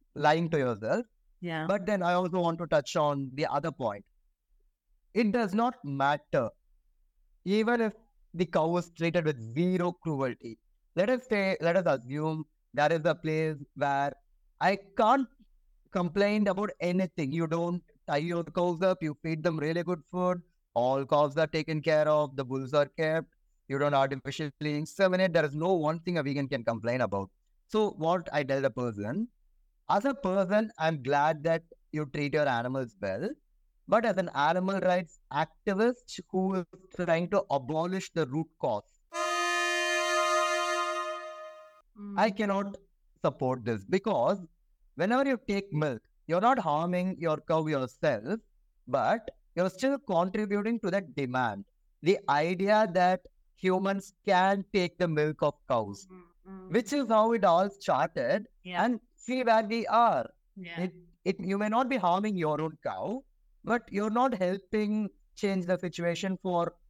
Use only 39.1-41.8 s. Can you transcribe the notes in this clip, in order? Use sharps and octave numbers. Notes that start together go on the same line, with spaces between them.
F4 D#5